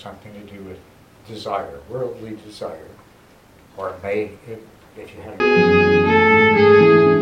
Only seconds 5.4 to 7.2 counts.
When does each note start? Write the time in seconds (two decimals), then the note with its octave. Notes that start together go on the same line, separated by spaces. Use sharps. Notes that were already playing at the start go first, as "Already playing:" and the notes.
Already playing: B3 F#4 G#4
5.56 F#2
5.82 E3
6.06 A3 A4
6.31 G#2
6.56 G#2 G#4
6.80 E3
7.05 D4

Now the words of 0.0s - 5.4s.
something to do with desire, worldly desire. Or it may, if, if you had an